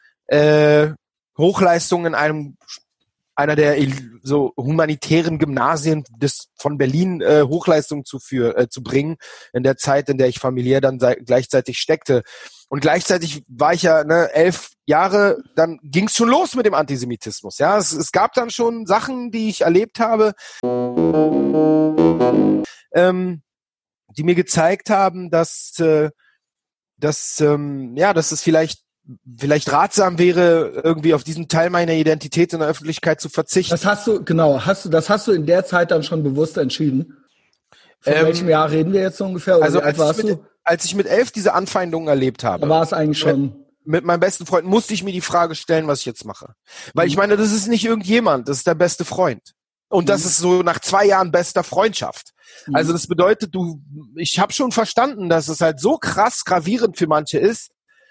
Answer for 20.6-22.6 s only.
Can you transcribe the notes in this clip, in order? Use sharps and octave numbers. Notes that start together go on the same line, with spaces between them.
B2
E2
D#3
C#2
D#3
E2
B2
G#1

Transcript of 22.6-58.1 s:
ähm, die mir gezeigt haben, dass äh, dass ähm, ja, dass es vielleicht vielleicht ratsam wäre, irgendwie auf diesen Teil meiner Identität in der Öffentlichkeit zu verzichten. Das hast du, genau, hast du, das hast du in der Zeit dann schon bewusst entschieden? Von Ähm, welchem Jahr reden wir jetzt so ungefähr? Oder also als ich, warst mit, du? als ich mit elf diese Anfeindungen erlebt Da habe, war es eigentlich schon. mit meinem besten Freund, musste ich mir die Frage stellen, was ich jetzt mache. Weil ich Mhm. meine, das ist nicht irgendjemand, das ist der beste Freund. Und das Mhm. ist so nach zwei Jahren bester Freundschaft. Mhm. Also das bedeutet, du, ich habe schon verstanden, dass es halt so krass gravierend für manche ist,